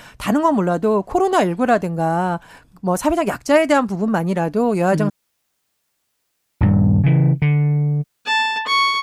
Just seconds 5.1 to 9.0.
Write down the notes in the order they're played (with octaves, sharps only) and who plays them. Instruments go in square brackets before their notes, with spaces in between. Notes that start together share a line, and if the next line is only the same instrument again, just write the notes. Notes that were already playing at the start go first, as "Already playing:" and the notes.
[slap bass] D#1 G2
C#3 E3
D3
[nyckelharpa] A5
C#6